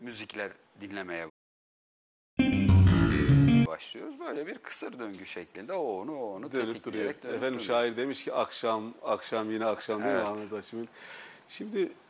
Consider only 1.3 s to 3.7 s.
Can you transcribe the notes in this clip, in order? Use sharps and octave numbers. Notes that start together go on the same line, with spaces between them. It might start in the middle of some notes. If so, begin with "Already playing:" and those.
C4
G2
F#2
A1
D2
C#3
A#3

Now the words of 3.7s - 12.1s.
başlıyoruz. Böyle bir kısır döngü şeklinde o onu o onu Dönüp duruyor. tetikleyerek dönüp Efendim duruyor. şair demiş ki akşam, akşam yine akşam değil mi Evet. Ahmet Haşim'in? Şimdi